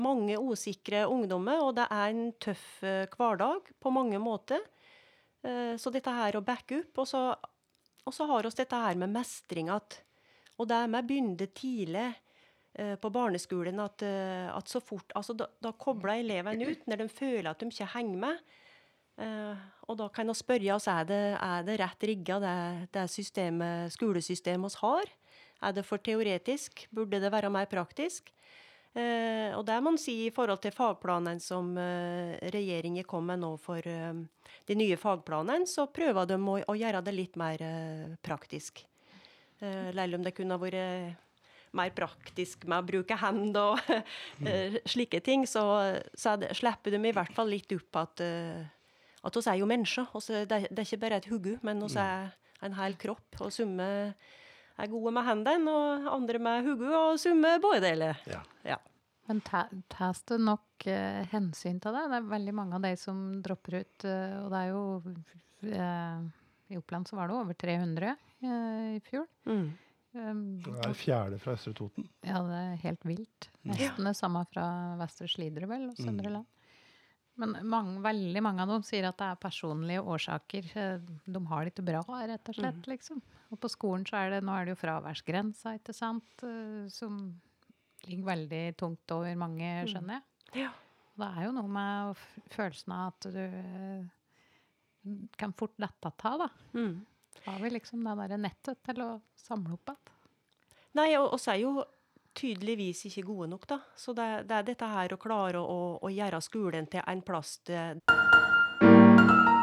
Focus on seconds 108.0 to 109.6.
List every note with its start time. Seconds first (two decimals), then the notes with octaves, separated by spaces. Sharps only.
108.08 F6
108.33 F6
108.81 A2 G3 A#3
109.18 F6
109.29 E6
109.47 A#5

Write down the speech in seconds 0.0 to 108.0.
er mange usikre ungdommer, og det er en tøff uh, hverdag på mange måter. Uh, så dette her å backe opp. Og så, og så har vi dette her med mestring at Og det med å begynne tidlig på barneskolen at, at så fort altså Da, da kobler elevene ut når de føler at de ikke henger med. Uh, og da kan vi spørre oss er det, er det rett rigga, det, det systemet, skolesystemet vi har. Er det for teoretisk? Burde det være mer praktisk? Uh, og det må man si i forhold til fagplanene som uh, regjeringen kom med nå for de nye fagplanene, så prøver de å, å gjøre det litt mer praktisk. Uh, om det kunne vært mer praktisk med å bruke hend og slike ting, så, så det, slipper de i hvert fall litt opp at at oss er jo mennesker. Også, det, er, det, er ikke bare et hode, men oss er en hel kropp. Og summe er gode med hendene, og andre med hodet, og summe begge deler. Ja. ja. Men tas det nok eh, hensyn til det? Det er veldig mange av de som dropper ut. Eh, og det er jo eh, I Oppland så var det over 300 i fjor. Mm. Um, det er fjerde fra Østre Toten. Ja, det er helt vilt. Nesten det samme fra Vestre Slidre, vel, og Søndre Land. Men mange, veldig mange av dem sier at det er personlige årsaker. De har det ikke bra, rett og slett. Mm. liksom. Og på skolen så er det nå er det jo fraværsgrensa, ikke sant, eh, som ligger veldig tungt over mange, mm. skjønner jeg. Ja. Det er jo noe med følelsen av at du eh, kan fort lette ta, da. Mm. Har vi liksom det derre nettet til å samle opp igjen? Nei, og så er jo tydeligvis ikke gode nok. da. Så det, det er dette her å klare å, å, gjøre skolen til en plass det,